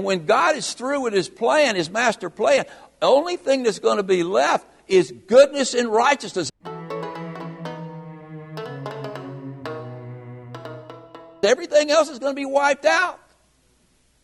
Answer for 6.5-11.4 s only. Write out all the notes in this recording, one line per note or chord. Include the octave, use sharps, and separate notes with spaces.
E3 F#4 A4
A4 C#5
G#4 B4
E4 G#4
F#4
C#4 E4
D#3 B3 D#4
A3
C#3 B3
G#3
A3
G#3
F#3
B2 D#3
E3
D#3
E3
E3